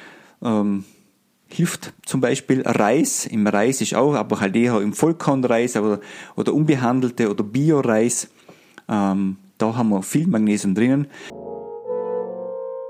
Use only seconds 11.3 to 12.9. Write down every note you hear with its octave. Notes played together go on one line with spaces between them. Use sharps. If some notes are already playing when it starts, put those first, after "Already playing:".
Already playing: E2 C#3 F#3 A3
G#4 A#4
A#2 F#3 A#3 A4 B4
A#4 C5